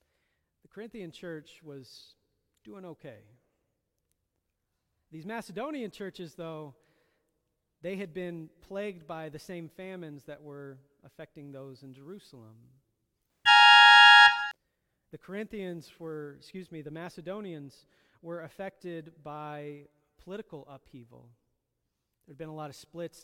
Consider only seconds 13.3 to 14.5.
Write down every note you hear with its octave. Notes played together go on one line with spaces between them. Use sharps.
G#5 A#5 F6 G#6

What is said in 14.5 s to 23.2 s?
The Corinthians were, excuse me, the Macedonians were affected by political upheaval. There had been a lot of splits